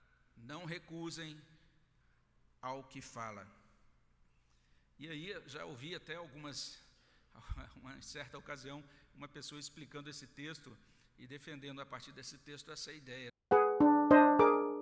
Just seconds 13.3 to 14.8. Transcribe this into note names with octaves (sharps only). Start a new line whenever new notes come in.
G#4 B4 F#5
D4
D4 C5 D#5
G#4 A#4 D6